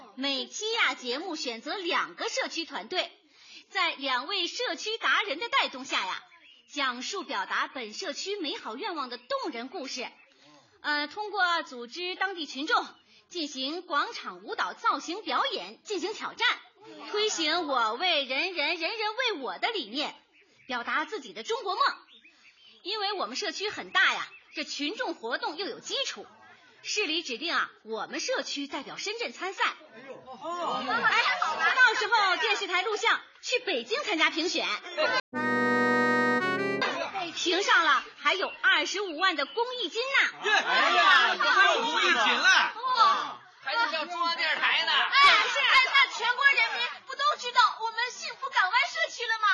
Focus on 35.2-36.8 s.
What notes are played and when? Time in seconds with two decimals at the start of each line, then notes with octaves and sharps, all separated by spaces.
35.35 A#2 G3 B3 D#4
36.40 C3 F3 G#3 C#4 F#4
36.58 G4